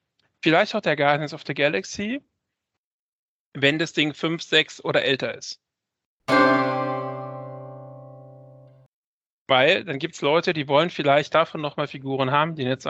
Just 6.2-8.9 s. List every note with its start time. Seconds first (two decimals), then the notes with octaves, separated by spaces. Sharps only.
6.28 C3 C#4 D4 G4 C5